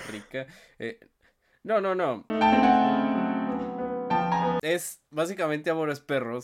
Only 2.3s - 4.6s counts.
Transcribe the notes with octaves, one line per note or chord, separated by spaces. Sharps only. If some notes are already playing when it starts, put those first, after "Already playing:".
Already playing: A3 D#4
G5 A5
C4
F#5 G#5
C#3
F#3
B3
B3
F3 G5 A5
G#5 A#5
B3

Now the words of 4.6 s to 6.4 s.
Es básicamente Amores Perros.